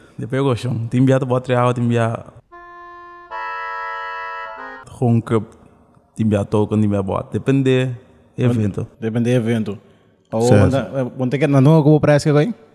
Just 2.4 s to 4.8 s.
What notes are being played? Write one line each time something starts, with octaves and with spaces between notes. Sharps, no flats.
F4
A#4 C#5 E5 A5 B5
C4 G#4 A#4 F#6